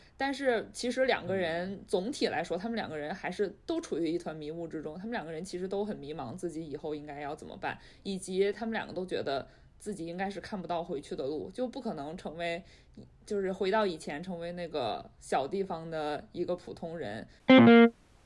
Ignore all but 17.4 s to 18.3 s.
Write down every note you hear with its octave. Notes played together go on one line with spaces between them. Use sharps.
C4
A#2
A#3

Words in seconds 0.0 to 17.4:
但是其实两个人总体来说，他们两个人还是都处于一团迷雾之中。他们两个人其实都很迷茫，自己以后应该要怎么办，以及他们两个都觉得自己应该是看不到回去的路，就不可能成为，就是回到以前成为那个小地方的一个普通人。